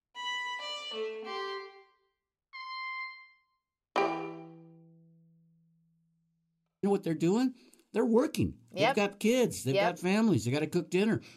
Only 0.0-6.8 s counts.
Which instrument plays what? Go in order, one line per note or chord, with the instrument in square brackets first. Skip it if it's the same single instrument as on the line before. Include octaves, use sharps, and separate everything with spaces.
[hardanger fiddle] B5
D5
A3
G4 C6
[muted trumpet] C6
[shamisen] E3 G4